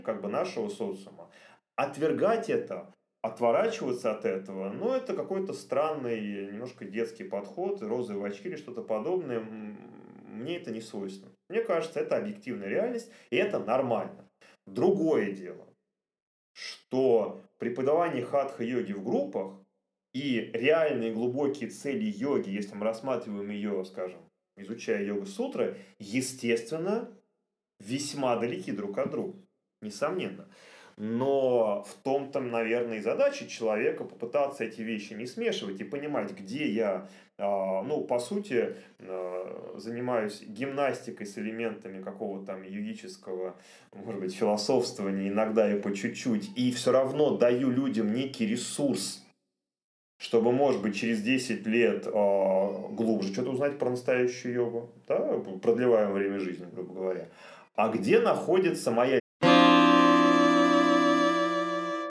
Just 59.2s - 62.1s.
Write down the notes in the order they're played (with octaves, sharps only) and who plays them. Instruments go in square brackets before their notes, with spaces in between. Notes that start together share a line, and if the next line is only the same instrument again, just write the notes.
[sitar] F3 [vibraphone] C4 D4 D#6 [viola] E4 D5